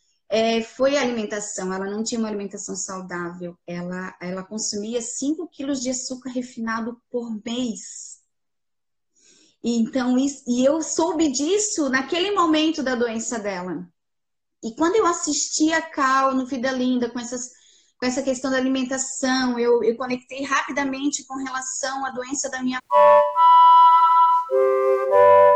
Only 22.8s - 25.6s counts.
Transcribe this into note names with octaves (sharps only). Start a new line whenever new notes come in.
D5 A5 B5 C#6
B5 E6
G4 C5
B4 D5 G5 B5